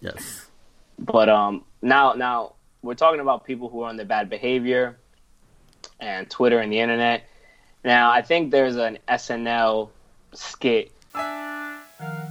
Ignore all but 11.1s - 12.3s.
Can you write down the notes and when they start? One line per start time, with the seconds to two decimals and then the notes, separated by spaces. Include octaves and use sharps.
11.15 D4 E5 G#5 E6
12.00 D#3 F3 A#4 F5 F#5